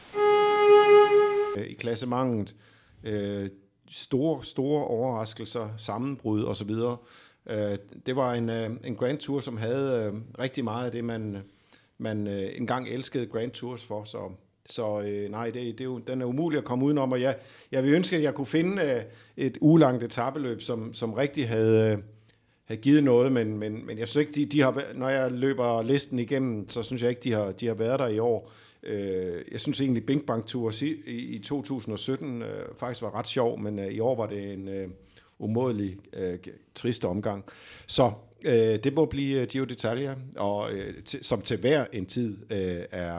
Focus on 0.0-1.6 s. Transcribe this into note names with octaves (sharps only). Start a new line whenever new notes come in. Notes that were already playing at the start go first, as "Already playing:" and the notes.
G#4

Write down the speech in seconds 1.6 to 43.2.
i klassementet, øh, store, store overraskelser, sammenbrud osv. Øh, det var en, øh, en Grand Tour, som havde øh, rigtig meget af det, man, man øh, engang elskede Grand Tours for. Så, så øh, nej, det, det er jo, den er umulig at komme udenom, og jeg, jeg vil ønske, at jeg kunne finde øh, et ugelangt etabeløb, som, som rigtig havde, øh, havde givet noget, men, men, men jeg synes ikke, de, de har, når jeg løber listen igennem, så synes jeg ikke, de har, de har været der i år. Øh, jeg synes egentlig, Bing Bang Tour i, i 2017 øh, faktisk var ret sjov, men øh, i år var det en øh, umådelig øh, trist omgang. Så øh, det må blive øh, Giro d'Italia, og øh, som til hver en tid øh, er,